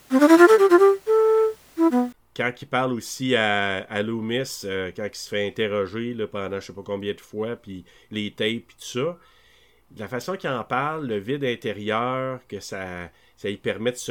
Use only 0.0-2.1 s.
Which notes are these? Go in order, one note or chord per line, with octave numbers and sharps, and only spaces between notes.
C4
D4
E4
F4
A4
G4
F4
G4
A4
E4
B3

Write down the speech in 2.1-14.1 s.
quand il parle aussi à, à Loomis, euh, quand il se fait interroger là, pendant je sais pas combien de fois, puis les tapes, puis tout ça la façon qu'il en parle, le vide intérieur, que ça, ça lui permet de se